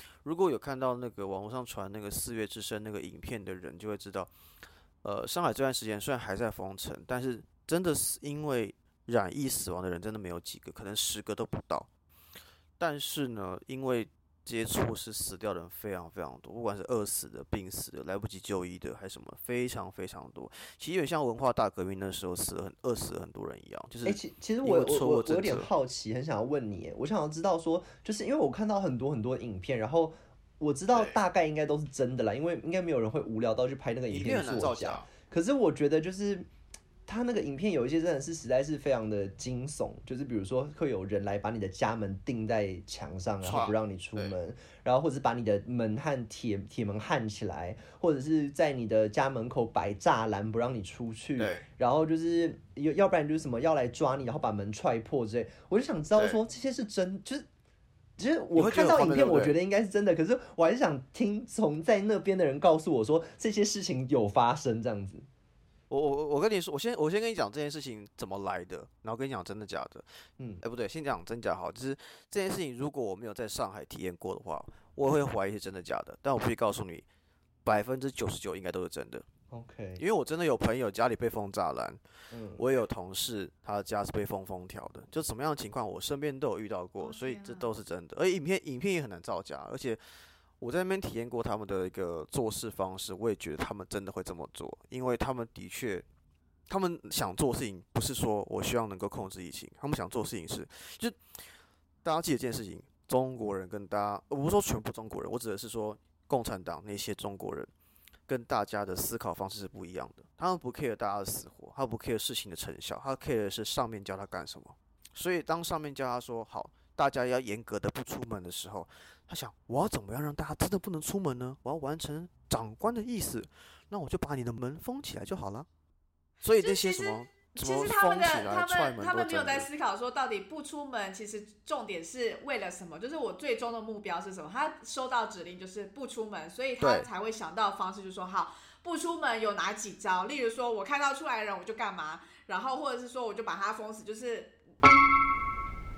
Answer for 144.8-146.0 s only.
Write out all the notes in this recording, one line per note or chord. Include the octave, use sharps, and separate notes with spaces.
C#6 E6 C7 C#7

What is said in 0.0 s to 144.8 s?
如果有看到那个网络上传那个四月之声那个影片的人，就会知道，呃，上海这段时间虽然还在封城，但是真的是因为染疫死亡的人真的没有几个，可能十个都不到。但是呢，因为接触是死掉的人非常非常多，不管是饿死的、病死的、来不及就医的，还是什么，非常非常多。其实有点像文化大革命那时候死了很饿死了很多人一样。就是，哎，其其实我我我有点好奇，很想要问你，我想要知道说，就是因为我看到很多很多影片，然后我知道大概应该都是真的啦，因为应该没有人会无聊到去拍那个影片作假。可是我觉得就是。他那个影片有一些真的是实在是非常的惊悚，就是比如说会有人来把你的家门钉在墙上，然后不让你出门，然后或者把你的门焊铁铁门焊起来，或者是在你的家门口摆栅栏不让你出去，然后就是要要不然就是什么要来抓你，然后把门踹破之类。我就想知道说这些是真，就是其实我看到影片，我觉得应该是真的，可是我还是想听从在那边的人告诉我说这些事情有发生这样子。我我我跟你说，我先我先跟你讲这件事情怎么来的，然后跟你讲真的假的。嗯，哎不对，先讲真假好。就是这件事情，如果我没有在上海体验过的话，我会怀疑是真的假的。但我必须告诉你，百分之九十九应该都是真的。OK，因为我真的有朋友家里被封栅栏，嗯，我也有同事他的家是被封封条的，就什么样的情况我身边都有遇到过，所以这都是真的。而影片影片也很难造假，而且。我在那边体验过他们的一个做事方式，我也觉得他们真的会这么做，因为他们的确，他们想做事情不是说我希望能够控制疫情，他们想做事情是，就大家记得一件事情：中国人跟大家，我不是说全部中国人，我指的是说共产党那些中国人跟大家的思考方式是不一样的。他们不 care 大家的死活，他不 care 事情的成效，他 care 的是上面教他干什么。所以当上面叫他说好，大家要严格的不出门的时候，他想我要怎么样让大家真的不能出门呢？我要完成长官的意思，那我就把你的门封起来就好了。所以这些什么？其实他们的他们他们没有在思考说到底不出门，其实重点是为了什么？就是我最终的目标是什么？他收到指令就是不出门，所以他才会想到方式，就说好不出门有哪几招？例如说我看到出来的人我就干嘛，然后或者是说我就把他封死，就是